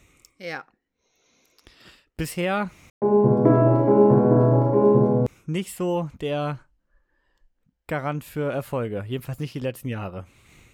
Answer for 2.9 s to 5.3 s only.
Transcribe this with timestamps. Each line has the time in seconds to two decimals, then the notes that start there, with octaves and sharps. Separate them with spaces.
3.02 G#3
3.24 B2
3.45 E4
3.66 C#4
3.87 G#3
4.10 B2
4.31 E4
4.52 C#4
4.73 G#3
4.94 B2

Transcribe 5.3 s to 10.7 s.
nicht so der Garant für Erfolge. Jedenfalls nicht die letzten Jahre.